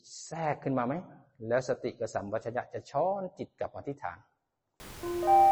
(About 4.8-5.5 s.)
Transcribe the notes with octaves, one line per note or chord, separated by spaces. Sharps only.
F4
D#5 G5